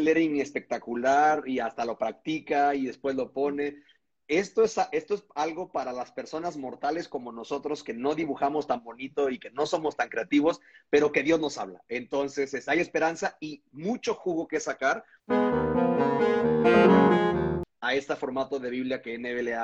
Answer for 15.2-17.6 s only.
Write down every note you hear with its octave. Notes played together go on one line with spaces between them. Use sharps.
G#3 B3
D#2 A#3
F3 B3
C#3 A#3
G#3 A#3
D#2
F3 A#3
G#3
C#3 F#3
G#3
F3 G#3
D#2